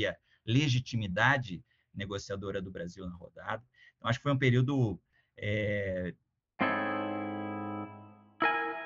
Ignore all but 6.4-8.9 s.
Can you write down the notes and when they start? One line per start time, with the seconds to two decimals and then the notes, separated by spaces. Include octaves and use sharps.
6.61 G#2 C4 D#4 E4 A4 C#5
8.42 E4 A#4 G#5